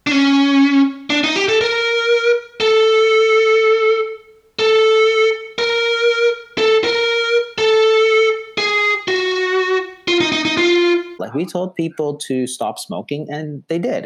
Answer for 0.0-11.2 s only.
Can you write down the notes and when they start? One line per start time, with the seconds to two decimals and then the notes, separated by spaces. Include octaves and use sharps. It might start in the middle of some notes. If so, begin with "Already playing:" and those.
0.07 D4
0.11 C#4
1.10 D4
1.24 D#4
1.36 G4
1.48 A4
1.61 A#4
2.60 A4
4.59 A4
5.58 A#4
6.58 A4
6.84 A#4
7.58 A4
8.58 G#4
9.08 F#4
10.08 F4
10.21 D#4
10.32 D#4
10.45 D#4
10.57 F4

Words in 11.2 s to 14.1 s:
Like we told people to stop smoking and they did.